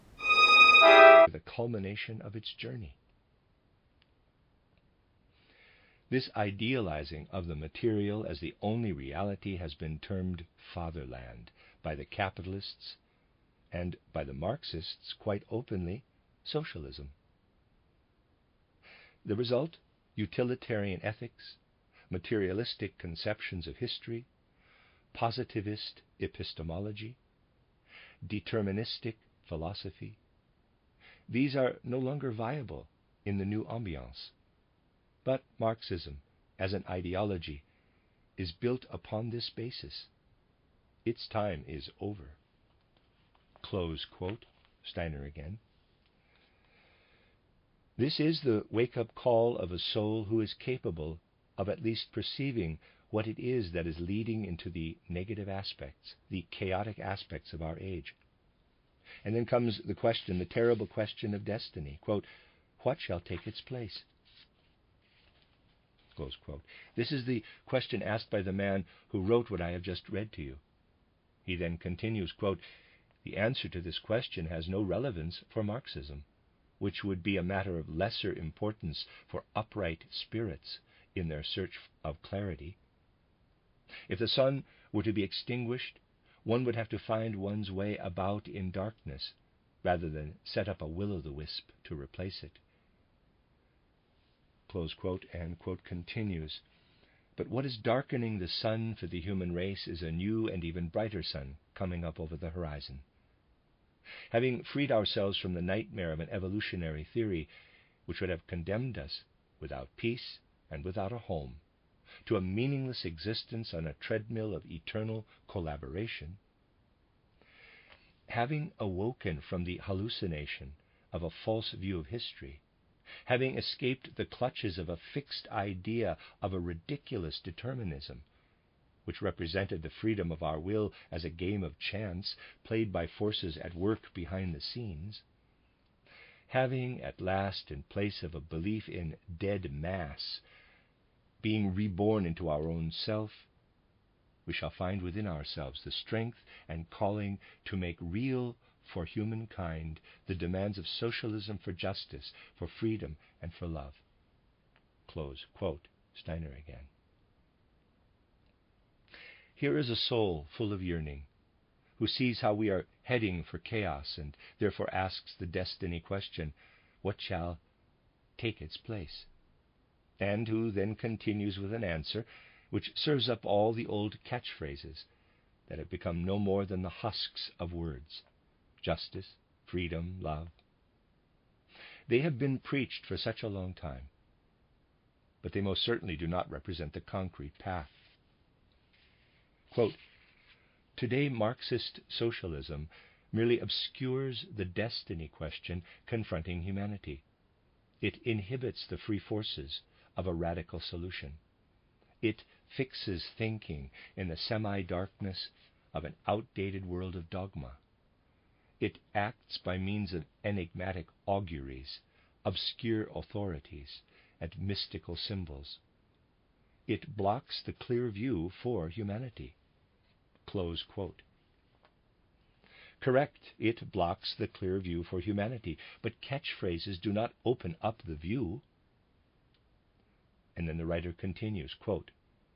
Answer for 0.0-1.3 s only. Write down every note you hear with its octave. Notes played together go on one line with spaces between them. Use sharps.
D#6
G3 E4 G4 G#4 E5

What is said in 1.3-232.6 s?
the culmination of its journey. This idealizing of the material as the only reality has been termed fatherland by the capitalists and by the Marxists quite openly socialism. The result utilitarian ethics, materialistic conceptions of history, positivist epistemology, deterministic philosophy. These are no longer viable in the new ambiance. But Marxism, as an ideology, is built upon this basis. Its time is over. Close quote. Steiner again. This is the wake up call of a soul who is capable of at least perceiving what it is that is leading into the negative aspects, the chaotic aspects of our age. And then comes the question, the terrible question of destiny. Quote, what shall take its place? This is the question asked by the man who wrote what I have just read to you. He then continues, quote, The answer to this question has no relevance for Marxism, which would be a matter of lesser importance for upright spirits in their search of clarity. If the sun were to be extinguished, one would have to find one's way about in darkness rather than set up a will o' the wisp to replace it close quote, and quote continues. But what is darkening the sun for the human race is a new and even brighter sun coming up over the horizon. Having freed ourselves from the nightmare of an evolutionary theory which would have condemned us without peace and without a home, to a meaningless existence on a treadmill of eternal collaboration, having awoken from the hallucination of a false view of history, having escaped the clutches of a fixed idea of a ridiculous determinism, which represented the freedom of our will as a game of chance played by forces at work behind the scenes, having at last, in place of a belief in dead mass, being reborn into our own self, we shall find within ourselves the strength and calling to make real for humankind the demands of socialism for justice, for freedom, and for love. Close quote. Steiner again. Here is a soul full of yearning, who sees how we are heading for chaos and therefore asks the destiny question, What shall take its place? And who then continues with an answer which serves up all the old catchphrases that have become no more than the husks of words justice, freedom, love. They have been preached for such a long time, but they most certainly do not represent the concrete path. Quote, Today, Marxist socialism merely obscures the destiny question confronting humanity. It inhibits the free forces of a radical solution. It fixes thinking in the semi darkness of an outdated world of dogma. It acts by means of enigmatic auguries, obscure authorities, and mystical symbols. It blocks the clear view for humanity. Correct, it blocks the clear view for humanity, but catchphrases do not open up the view. And then the writer continues quote,